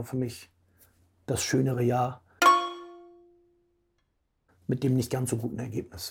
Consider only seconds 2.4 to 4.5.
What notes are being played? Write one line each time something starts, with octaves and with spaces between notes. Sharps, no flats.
F4 C#6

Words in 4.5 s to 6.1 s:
mit dem nicht ganz so guten Ergebnis.